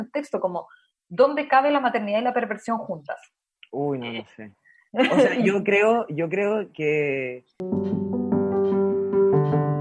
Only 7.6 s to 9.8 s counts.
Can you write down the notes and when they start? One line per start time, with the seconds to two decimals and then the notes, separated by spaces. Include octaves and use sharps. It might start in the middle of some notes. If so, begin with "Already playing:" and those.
Already playing: F#3
7.72 G2
7.92 G2
8.13 B3
8.32 G2
8.52 G4
8.72 G3
8.92 G3
9.13 G3
9.33 D3
9.52 D3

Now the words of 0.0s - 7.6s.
el texto, como ¿dónde cabe la maternidad y la perversión juntas? Uy, no lo sé. O sea, yo creo, yo creo que,